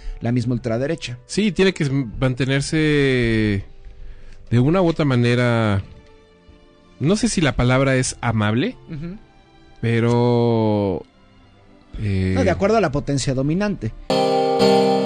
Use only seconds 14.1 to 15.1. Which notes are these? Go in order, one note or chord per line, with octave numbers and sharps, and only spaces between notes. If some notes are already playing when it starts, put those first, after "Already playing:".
Already playing: C3 D#3 G3 D4
C3 D#3 G3 D4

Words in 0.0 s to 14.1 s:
la misma ultraderecha. Sí, tiene que mantenerse de una u otra manera. No sé si la palabra es amable, pero. Eh, No, de acuerdo a la potencia dominante.